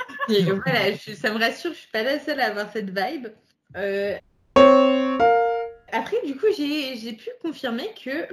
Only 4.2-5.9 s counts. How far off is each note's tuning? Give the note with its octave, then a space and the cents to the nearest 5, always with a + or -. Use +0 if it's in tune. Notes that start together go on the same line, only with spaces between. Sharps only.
C4 -5 C#5 +0
A#4 -15 F5 +10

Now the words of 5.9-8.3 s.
après, du coup, j'ai pu confirmer que